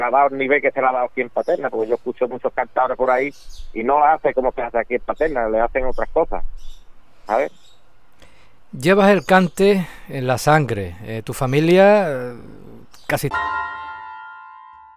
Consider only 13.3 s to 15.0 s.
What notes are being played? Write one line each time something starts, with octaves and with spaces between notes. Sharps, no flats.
A5 B5 C6 F6 A#6